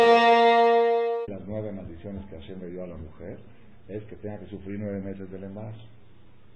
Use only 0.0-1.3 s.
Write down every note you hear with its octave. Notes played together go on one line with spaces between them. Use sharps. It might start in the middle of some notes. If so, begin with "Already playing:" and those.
Already playing: A#3